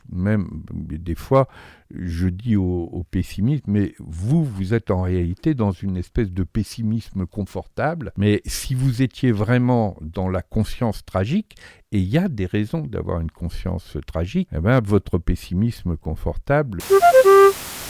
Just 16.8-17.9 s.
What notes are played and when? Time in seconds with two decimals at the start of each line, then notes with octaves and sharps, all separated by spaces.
16.90 G4
17.02 F5
17.13 C5
17.24 G4